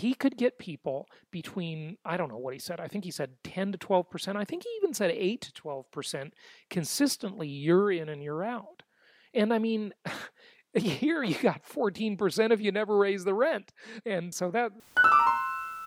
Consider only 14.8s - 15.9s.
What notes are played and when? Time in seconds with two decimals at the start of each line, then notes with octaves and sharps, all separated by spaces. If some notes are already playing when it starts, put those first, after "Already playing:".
14.97 F#6
15.04 E6
15.12 D6
15.19 A#5
15.27 C6